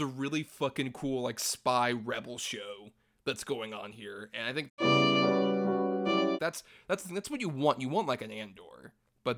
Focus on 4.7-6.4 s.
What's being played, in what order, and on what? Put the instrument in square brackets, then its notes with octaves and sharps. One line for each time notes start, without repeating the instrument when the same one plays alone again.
[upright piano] C#3 G3 B3 E4 [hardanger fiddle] D5
[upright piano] G3 C#4 F#4 B4
G3 C#4 F#4 B4
[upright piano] F#3 C#4 E4 G4 [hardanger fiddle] D5